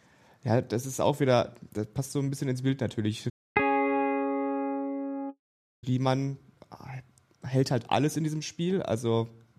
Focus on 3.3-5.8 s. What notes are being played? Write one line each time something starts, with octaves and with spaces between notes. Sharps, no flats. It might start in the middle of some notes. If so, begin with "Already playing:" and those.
C#4 G#4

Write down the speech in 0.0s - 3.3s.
Ja, das ist auch wieder, das passt so ein bisschen ins Bild natürlich.